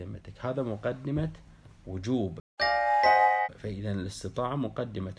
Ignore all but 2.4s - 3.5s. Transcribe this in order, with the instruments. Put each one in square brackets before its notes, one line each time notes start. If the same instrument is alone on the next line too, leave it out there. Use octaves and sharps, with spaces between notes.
[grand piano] D5 F5 [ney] G#5 [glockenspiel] G6 A#6
[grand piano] C5 D#5 F#5 [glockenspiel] B6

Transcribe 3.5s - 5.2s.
فإذا الاستطاعة مقدمة